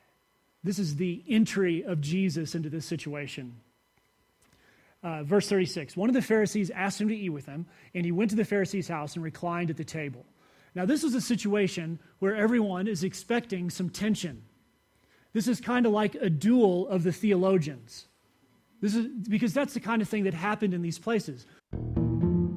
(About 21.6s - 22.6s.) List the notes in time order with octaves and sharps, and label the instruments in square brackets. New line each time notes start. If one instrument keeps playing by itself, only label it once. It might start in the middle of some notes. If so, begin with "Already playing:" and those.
[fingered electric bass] D#1
D#2 A#2 E3
F2 G#2 F3